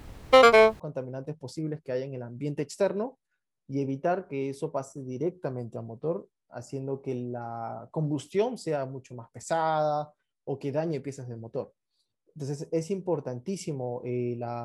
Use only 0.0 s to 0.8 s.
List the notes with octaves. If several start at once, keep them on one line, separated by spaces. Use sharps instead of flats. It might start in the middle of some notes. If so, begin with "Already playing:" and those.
C4
A#3
A3